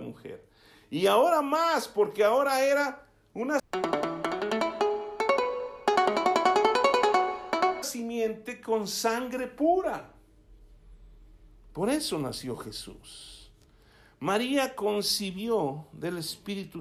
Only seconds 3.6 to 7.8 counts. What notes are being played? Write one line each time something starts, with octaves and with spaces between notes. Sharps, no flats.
F#3
E3
D3
E3
E3
F#3
G#3
A3
E4
G#4
A4
C#5
B4
G#4
F#4
G#3
E4
F#4
E4
F#4
G#4
A4
B4
C#5
B4
G#4
F#4
E4
F#4